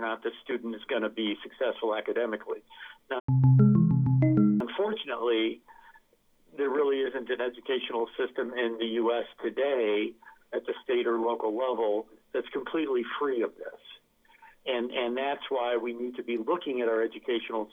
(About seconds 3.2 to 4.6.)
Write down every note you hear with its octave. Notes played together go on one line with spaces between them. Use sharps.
C3
C3
G#3
E3
C3
C3
D#4
G#3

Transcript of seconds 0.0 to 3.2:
or not the student is going to be successful academically. Now,